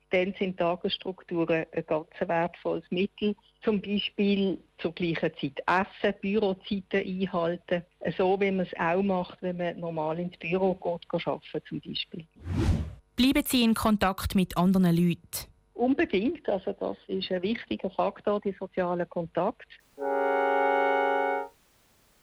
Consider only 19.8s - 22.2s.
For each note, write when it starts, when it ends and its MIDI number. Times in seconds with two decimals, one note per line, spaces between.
20.00 21.41 61
20.00 21.41 67
20.00 21.41 68
20.00 21.41 70
20.00 21.41 78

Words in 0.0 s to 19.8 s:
Dann sind Tagesstrukturen ein ganz wertvolles Mittel. Zum Beispiel zur gleichen Zeit essen, Bürozeiten einhalten. So wie man es auch macht, wenn man normal ins Büro geht, arbeiten zum Beispiel. Bleiben Sie in Kontakt mit anderen Leuten. Unbedingt, also das ist ein wichtiger Faktor, die sozialen Kontakt.